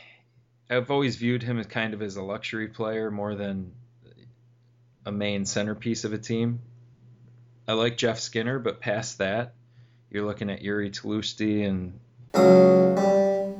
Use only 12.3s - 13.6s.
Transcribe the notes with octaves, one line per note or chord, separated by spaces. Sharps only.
C#2 F#3 F5 D#6
G3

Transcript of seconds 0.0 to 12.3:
I've always viewed him as kind of as a luxury player more than a main centerpiece of a team. I like Jeff Skinner, but past that, you're looking at Jiri Tlusty and